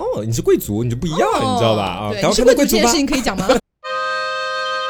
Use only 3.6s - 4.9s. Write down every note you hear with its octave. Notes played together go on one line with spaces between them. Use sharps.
C5 D#5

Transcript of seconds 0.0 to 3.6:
哦，你是贵族，你就不一样，哦你知道吧？啊，对，赶快你是贵族这件事。情可以讲吗？